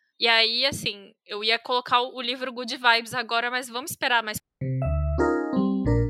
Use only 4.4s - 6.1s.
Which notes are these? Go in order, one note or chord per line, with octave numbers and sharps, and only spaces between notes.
C3
D2 E5
C#4 D#4 F4 G#4 A#4
G3 C4
A#1 A#2 D4 A#4